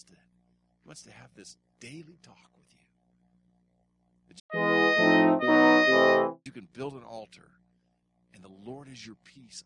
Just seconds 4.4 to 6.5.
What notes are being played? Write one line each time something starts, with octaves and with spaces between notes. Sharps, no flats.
E3 G#3 B3 D#5
A2 F3 A3 C4 D#4
B2 F#3 B3 D#4 D#5
C3 E3 A3 C4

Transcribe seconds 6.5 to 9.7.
you can build an altar and the Lord is your peace